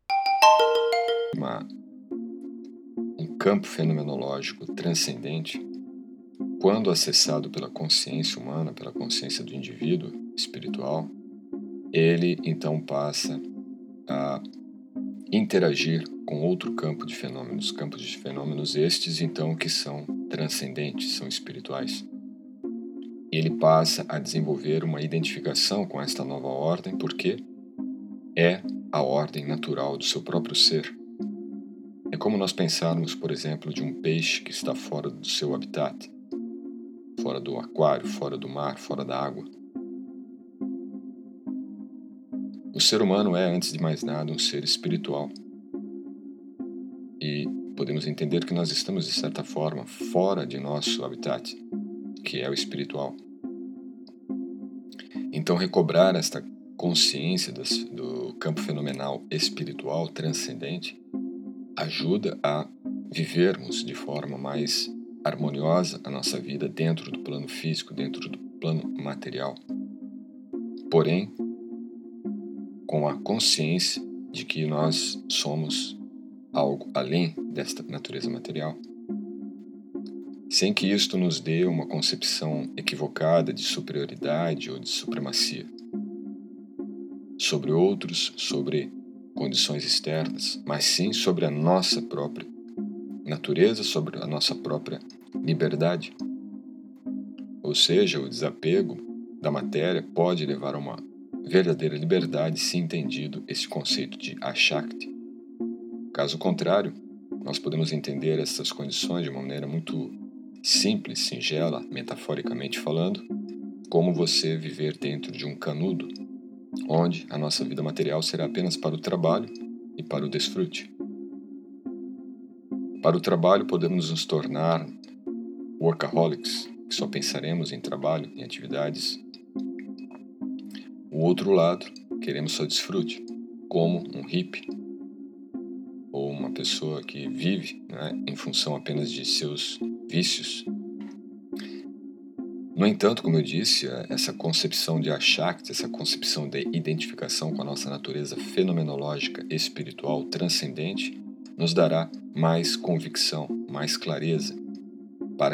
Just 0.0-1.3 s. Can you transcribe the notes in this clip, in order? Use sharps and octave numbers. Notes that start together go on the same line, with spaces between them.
G5
G5
D#5 A5 C6
A#4
A#4
F5
A#4